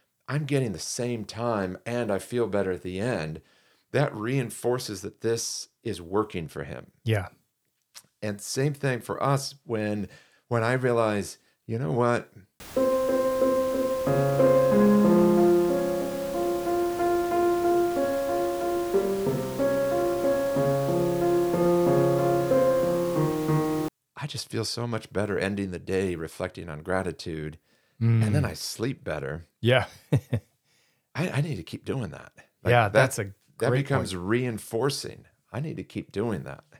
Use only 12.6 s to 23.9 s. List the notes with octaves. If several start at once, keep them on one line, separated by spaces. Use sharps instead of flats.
C4
C4
C4
C4
C#3
C4
G#3
F3
F4
C#4
C#4
F4
F4
F4
F4
F4
C#4
F4
F4
G3
C3
C#4
F4
C#4
C#3
F3
F4
F3
C#3
F4
C4
F3
D#3
D#3